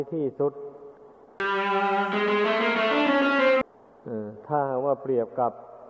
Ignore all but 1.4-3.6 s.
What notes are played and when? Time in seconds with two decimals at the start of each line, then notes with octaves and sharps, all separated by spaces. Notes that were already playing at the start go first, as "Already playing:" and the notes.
Already playing: G3
2.13 G#3
2.28 G#3
2.44 A3
2.60 A#3
2.76 A3
2.91 D4
3.06 C#4
3.22 C#4
3.39 C4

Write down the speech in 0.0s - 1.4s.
ที่สุด